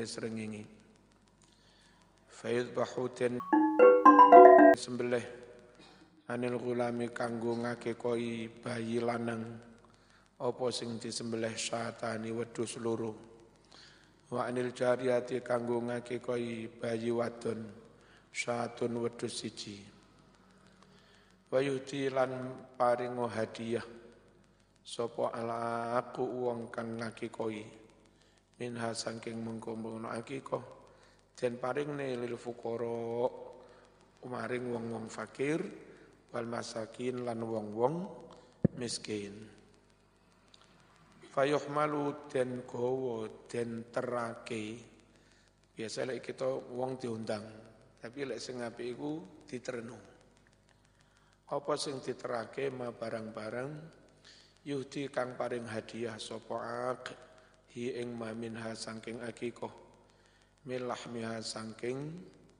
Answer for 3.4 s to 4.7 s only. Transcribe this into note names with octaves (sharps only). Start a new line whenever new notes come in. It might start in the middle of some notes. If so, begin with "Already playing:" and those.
Already playing: C#6
D#4
G4 B4
D4 C6
B5
F#4 B4 F5
E5
D4 E5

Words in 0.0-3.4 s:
srengenge. Fayudbahu den